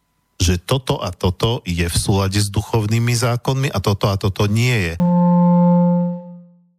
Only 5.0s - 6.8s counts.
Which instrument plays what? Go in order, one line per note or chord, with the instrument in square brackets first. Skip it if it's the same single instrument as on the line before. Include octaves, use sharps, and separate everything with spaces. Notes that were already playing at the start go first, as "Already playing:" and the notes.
Already playing: [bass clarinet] F3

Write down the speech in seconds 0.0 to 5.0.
že toto a toto je v súlade s duchovnými zákonmi a toto a toto nie je.